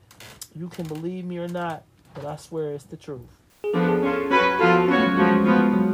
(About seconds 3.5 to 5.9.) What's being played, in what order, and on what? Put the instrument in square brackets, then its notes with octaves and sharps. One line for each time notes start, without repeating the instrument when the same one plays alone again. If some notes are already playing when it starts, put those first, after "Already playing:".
[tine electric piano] G#4
[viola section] F3 B3 D4 [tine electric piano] A4
[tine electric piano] G#4
[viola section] C#4 F4 A4
F#3 C#4 F#4 B4
[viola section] F3 B3 F4 A4 [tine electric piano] F#4
[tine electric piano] F4
[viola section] B3 F#4 C#5 [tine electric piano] C#4
[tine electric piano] A3
F#3
[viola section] F3 B3 F#4 [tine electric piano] G#3
[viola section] F3 B3 F4
[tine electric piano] F#3